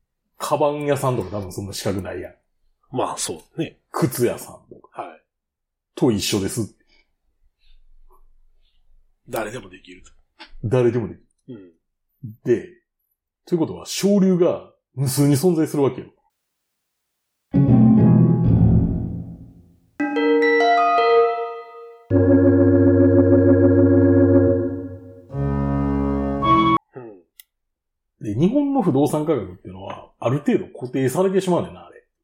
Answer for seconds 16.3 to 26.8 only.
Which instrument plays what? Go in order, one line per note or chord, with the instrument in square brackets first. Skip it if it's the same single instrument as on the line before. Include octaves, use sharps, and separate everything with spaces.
[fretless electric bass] C#3 F#3 C#4
B2 A3 A#3 C4
B2 E3 F3 G#3
D#1 A1 F2
[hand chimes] D4
A#4
B6
F5
D#6
A#4
[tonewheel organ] G2 C4 C#4 F4 A#4 C#5
[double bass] C#2 C#3
[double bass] F1 E4 [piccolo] C#6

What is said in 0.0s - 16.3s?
カバン屋さんとか多分そんな資格ないやん。まあ、そうね。靴屋さんとかはい。と一緒です。誰でもできると。誰でもできる。うん。で、ということは、省流が無数に存在するわけよ。